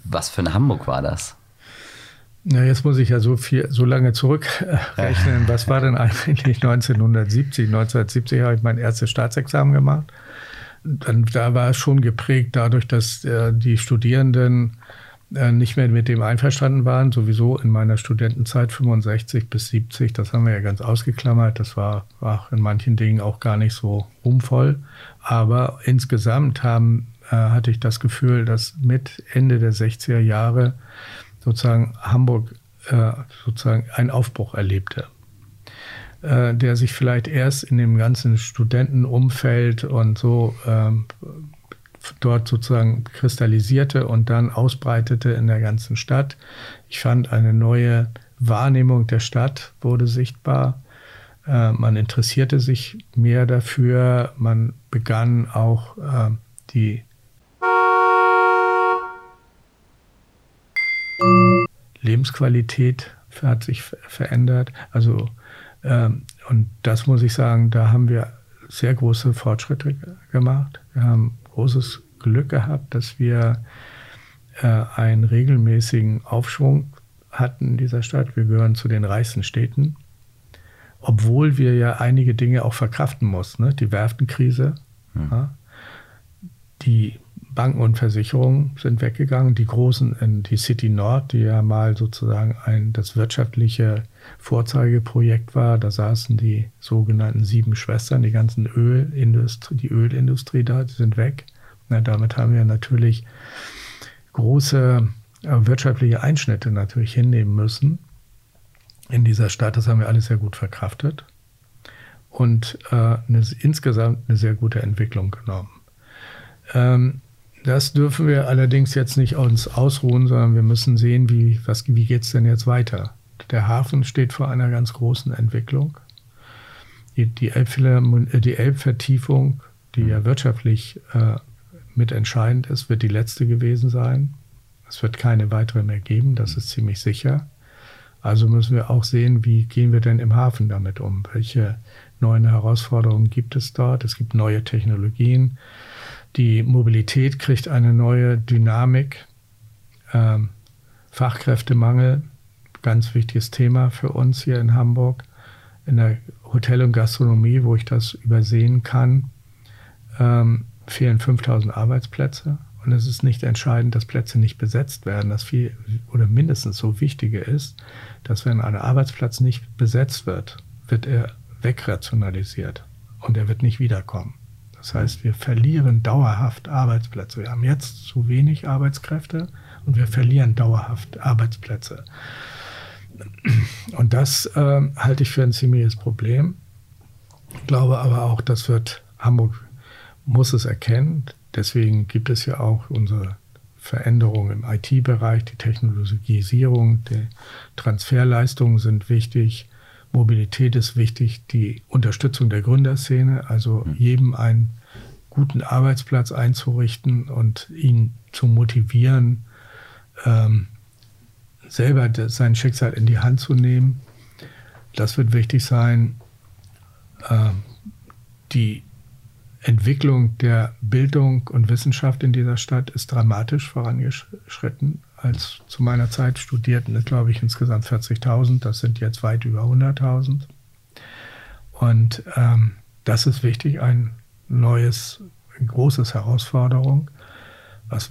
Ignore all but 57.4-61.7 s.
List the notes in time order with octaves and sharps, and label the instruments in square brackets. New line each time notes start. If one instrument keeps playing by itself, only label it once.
[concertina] F#4 A#4
[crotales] C7
[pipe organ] A#2 F#3 [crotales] D6